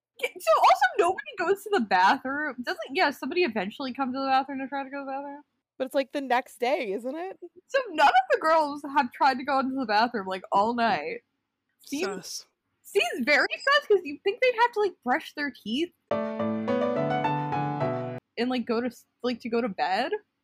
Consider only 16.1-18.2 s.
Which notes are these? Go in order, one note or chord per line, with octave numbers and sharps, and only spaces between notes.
A3 D5
A2 D5
B3 C#5
D5
D3 E5
F#5
D3 A5
D3 G#5
B2 E5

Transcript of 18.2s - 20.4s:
and like go to like to go to bed,